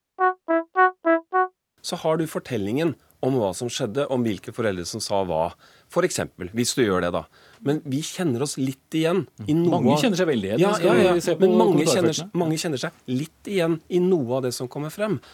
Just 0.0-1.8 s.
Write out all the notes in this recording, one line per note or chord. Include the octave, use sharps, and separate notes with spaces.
F#4
E4
F#4
E4
F#4